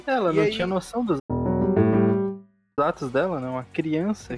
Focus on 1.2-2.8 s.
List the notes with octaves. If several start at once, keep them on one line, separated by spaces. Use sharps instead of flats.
E1
F#3
G3
A2
G3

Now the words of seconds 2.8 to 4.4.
atos dela, né? Uma criança.